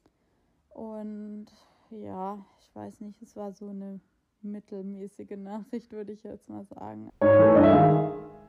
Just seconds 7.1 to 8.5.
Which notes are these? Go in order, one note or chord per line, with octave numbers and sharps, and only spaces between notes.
G#2 C#5
E3 A3
G2 D#5
E5
D#3 G#3 F5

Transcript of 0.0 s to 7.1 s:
Und ja, ich weiß nicht, es war so eine mittelmäßige Nachricht, würde ich jetzt mal sagen.